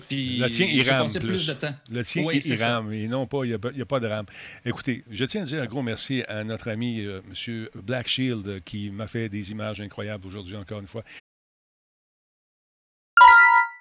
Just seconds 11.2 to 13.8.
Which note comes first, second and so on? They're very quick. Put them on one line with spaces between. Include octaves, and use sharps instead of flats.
F6 B5 A#5 B6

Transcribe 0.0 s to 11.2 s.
Puis, le tien, il rame. Plus. de temps. Le tien, il, rame. Et non pas, il n'y a, pas de RAM. Écoutez, je tiens à dire un gros merci à notre ami euh, M. Black Shield qui m'a fait des images incroyables aujourd'hui, encore une fois.